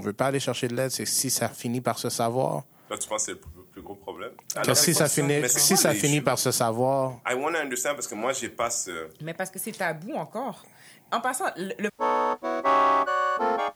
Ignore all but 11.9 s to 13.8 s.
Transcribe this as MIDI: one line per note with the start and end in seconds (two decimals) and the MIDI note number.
12.00 12.33 59
12.00 12.33 63
12.00 12.33 69
12.00 12.33 73
12.43 12.59 59
12.43 12.59 64
12.43 12.59 66
12.43 12.59 73
12.64 13.02 61
12.64 13.02 63
12.64 13.02 66
12.64 13.02 67
12.64 13.02 73
12.64 13.02 76
13.06 13.37 66
13.06 13.37 73
13.06 13.37 74
13.06 13.37 90
13.39 13.56 57
13.39 13.56 58
13.39 13.56 60
13.39 13.56 65
13.39 13.56 69
13.57 13.68 63
13.57 13.68 68
13.57 13.68 74
13.57 13.68 77
13.57 13.68 79
13.57 13.68 85